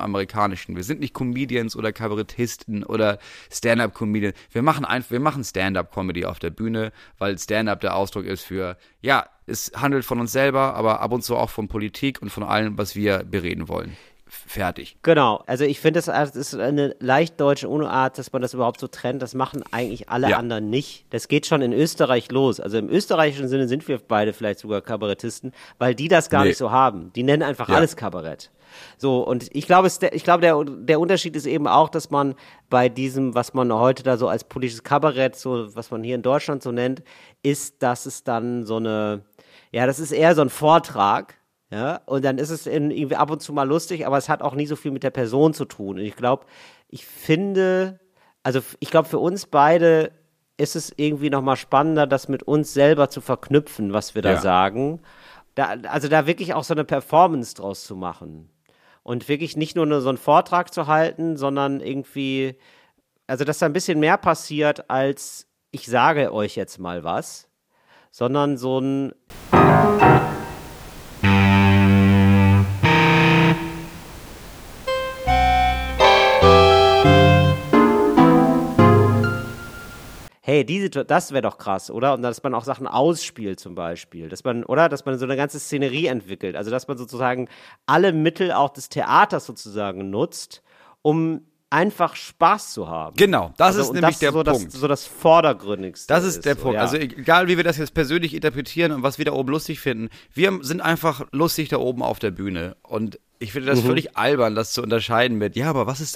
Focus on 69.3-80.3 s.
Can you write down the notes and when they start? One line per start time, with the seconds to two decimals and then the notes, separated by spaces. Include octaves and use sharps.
69.53 G#1 F2 C3 D#3 D#6
69.69 G#1
69.83 G#3
69.99 F1 D2 D#3 A#5 E7
71.24 G2
72.84 E3 A#4
74.87 C5
75.27 B1 C4 F#5
76.00 A3 G4 C5 C#5 D#5 G5 A5 B5
76.42 F2 G4 B4 E5 G5 G#5 D6
76.71 E6
77.04 F#2 D3 C5 F5
77.73 A#3 D4 D#4 F4 G#4 A4
78.17 E3 A3 B3 C4 E4
78.78 G#2 C3 F3 A#3 F4 G#4
79.24 F6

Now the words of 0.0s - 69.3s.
Amerikanischen. Wir sind nicht Comedians oder Kabarettisten oder Stand-up-Comedian. Wir machen einfach, wir machen Stand-up-Comedy auf der Bühne, weil Stand-up der Ausdruck ist für, ja, es handelt von uns selber, aber ab und zu auch von Politik und von allem, was wir bereden wollen. Fertig. Genau, also ich finde, das das ist eine leicht deutsche Unart, dass man das überhaupt so trennt. Das machen eigentlich alle Ja. anderen nicht. Das geht schon in Österreich los. Also im österreichischen Sinne sind wir beide vielleicht sogar Kabarettisten, weil die das gar Nee. nicht so haben. Die nennen einfach Ja. alles Kabarett. So, und ich glaube, es, ich glaube, der, der Unterschied ist eben auch, dass man bei diesem, was man heute da so als politisches Kabarett, so, was man hier in Deutschland so nennt, ist, dass es dann so eine, ja, das ist eher so ein Vortrag, ja, und dann ist es in, irgendwie ab und zu mal lustig, aber es hat auch nie so viel mit der Person zu tun. Und ich glaube, ich finde, also ich glaube, für uns beide ist es irgendwie nochmal spannender, das mit uns selber zu verknüpfen, was wir da Ja. sagen. Da, also da wirklich auch so eine Performance draus zu machen. Und wirklich nicht nur so einen Vortrag zu halten, sondern irgendwie, also dass da ein bisschen mehr passiert, als ich sage euch jetzt mal was, sondern so ein,